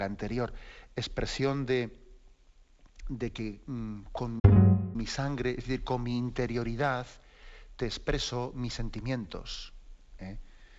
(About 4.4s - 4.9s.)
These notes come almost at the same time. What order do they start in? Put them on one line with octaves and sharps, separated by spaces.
G2 A#3 G#3 F#3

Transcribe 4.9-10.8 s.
mi sangre, es decir, con mi interioridad, te expreso mis sentimientos. ¿eh?